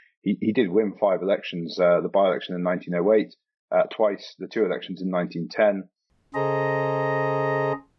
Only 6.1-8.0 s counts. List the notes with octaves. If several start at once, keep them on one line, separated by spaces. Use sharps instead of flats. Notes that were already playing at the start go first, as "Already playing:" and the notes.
C#3 G#4 A4 C5 D#5 A#5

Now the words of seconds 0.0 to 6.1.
he, he did win five elections, uh, the by-election in 1908, uh, twice, the two elections in 1910.